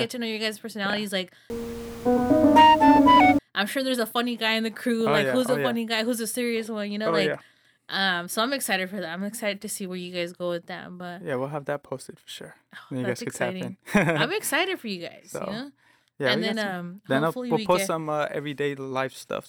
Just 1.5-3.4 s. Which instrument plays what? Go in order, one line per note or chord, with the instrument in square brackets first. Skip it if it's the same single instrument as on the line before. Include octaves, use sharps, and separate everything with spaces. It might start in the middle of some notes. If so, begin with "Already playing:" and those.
Already playing: [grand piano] A#3
B3
B3
D#4
D4
[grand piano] D#4 [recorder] A#5
[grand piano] C#4 [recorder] A5
[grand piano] D4
C#4
[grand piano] C#4 [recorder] B5
[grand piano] D4
[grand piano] C#4 [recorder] F#5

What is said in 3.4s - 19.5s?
i'm sure there's a funny guy in the crew Oh, like yeah, who's oh, the funny guy who's the serious one you know Oh like um so i'm excited for that i'm excited to see where you guys go with that but yeah. We'll have that posted for sure. You Oh, that's guys could tap exciting. in. i'm excited for you guys So, you know yeah, and then um Then hopefully we'll we post get some uh, everyday life stuff